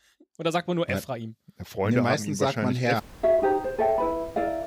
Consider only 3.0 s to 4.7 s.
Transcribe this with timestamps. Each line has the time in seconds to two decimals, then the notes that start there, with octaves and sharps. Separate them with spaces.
3.23 F#4 E5 F5
3.42 D#4 G4 C5 A#5
3.64 C5
3.78 A4 C#5 E5 G5
3.98 E4 B4 B5
4.36 E4 A#4 D5 F5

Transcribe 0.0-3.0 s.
Oder sagt man nur Ja. Ephraim? Freunde Nee, haben meistens ihn sagt man wahrscheinlich Herr.